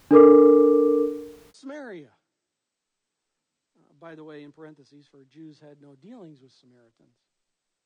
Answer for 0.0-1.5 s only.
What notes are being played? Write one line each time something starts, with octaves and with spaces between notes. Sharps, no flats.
D4 A4 A#4 D6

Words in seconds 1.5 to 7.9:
Samaria. Uh, by the way, in parentheses, for Jews had no dealings with Samaritans.